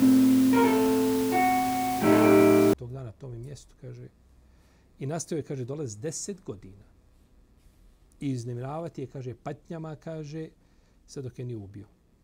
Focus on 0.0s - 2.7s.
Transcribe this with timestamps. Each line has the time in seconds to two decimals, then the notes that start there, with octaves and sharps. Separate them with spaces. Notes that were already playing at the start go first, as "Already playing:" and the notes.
Already playing: A#2 A3 C4
0.53 A#4
0.63 A4
1.32 F#4
2.01 A2 F#3 A3 D#4 G4
2.12 A4
2.22 G4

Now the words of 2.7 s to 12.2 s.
tog dana tome mjestu, kaže, i nastao je, kaže, dolaz deset godina i iznemiravati je, kaže, patnjama, kaže, sve dok je nije ubio.